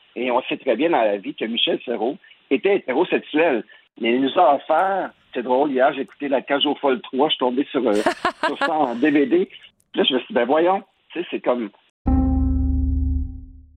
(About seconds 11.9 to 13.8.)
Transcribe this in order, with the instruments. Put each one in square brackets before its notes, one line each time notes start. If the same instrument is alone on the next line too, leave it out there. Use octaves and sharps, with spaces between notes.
[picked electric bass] D1 G#1 C4